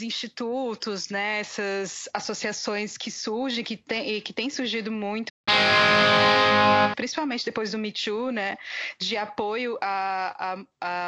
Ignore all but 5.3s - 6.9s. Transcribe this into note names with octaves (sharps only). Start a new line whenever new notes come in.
G#3 C4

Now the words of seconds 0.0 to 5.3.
institutos, né, essas associações que surgem, que tem, que surgido muito,